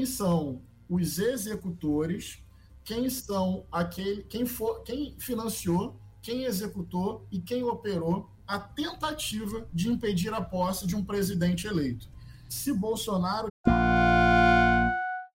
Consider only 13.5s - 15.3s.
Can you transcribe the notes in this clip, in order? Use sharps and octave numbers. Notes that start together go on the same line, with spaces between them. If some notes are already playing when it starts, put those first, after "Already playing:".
A#1 A#3 F4 F#5